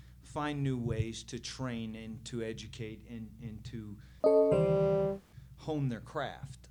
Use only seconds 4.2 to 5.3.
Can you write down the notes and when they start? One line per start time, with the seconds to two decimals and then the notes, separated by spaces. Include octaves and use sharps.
4.24 C#4 A4 C#5 D#5
4.52 C#2 D#3 E3 G3 C5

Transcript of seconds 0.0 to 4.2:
find new ways to train and to educate and, and to